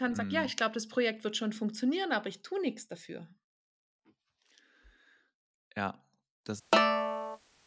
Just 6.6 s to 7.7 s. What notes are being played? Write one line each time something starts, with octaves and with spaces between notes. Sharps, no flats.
A3 D5